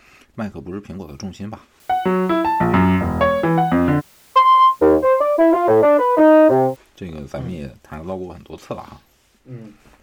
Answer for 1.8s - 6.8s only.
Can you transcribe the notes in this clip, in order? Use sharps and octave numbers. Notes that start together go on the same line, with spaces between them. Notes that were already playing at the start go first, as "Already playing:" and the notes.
F#5
F#3
E4
A5
A#1
F#2
E1
C#5
E3
F#5
F2
D3
C6
D#2
C5
D5
E4
F4
A2
D4
B4
D#4
C3